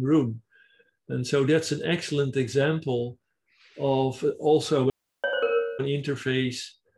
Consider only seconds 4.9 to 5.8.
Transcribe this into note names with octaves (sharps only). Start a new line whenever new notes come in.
C#5
C5
A#4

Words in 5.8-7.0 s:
an interfaith